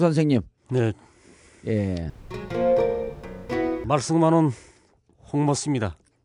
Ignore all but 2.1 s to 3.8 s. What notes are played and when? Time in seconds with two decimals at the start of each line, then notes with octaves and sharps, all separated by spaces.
2.31 F#3 G#3
2.50 F3 A#3
2.76 D2 A#4 D5
3.23 F#2
3.50 B3 E4 F#4